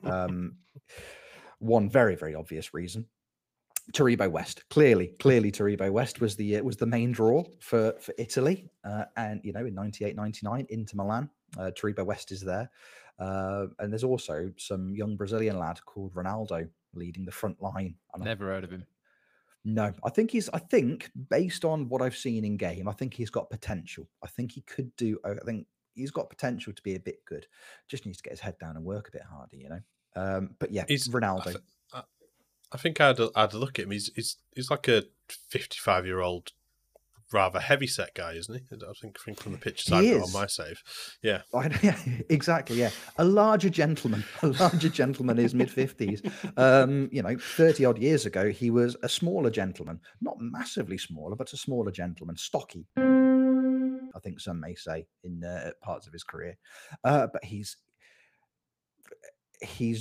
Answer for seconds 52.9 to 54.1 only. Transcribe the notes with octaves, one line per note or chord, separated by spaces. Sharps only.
C4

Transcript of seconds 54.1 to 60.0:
I think some may say in uh, parts of his career, uh, but he's he's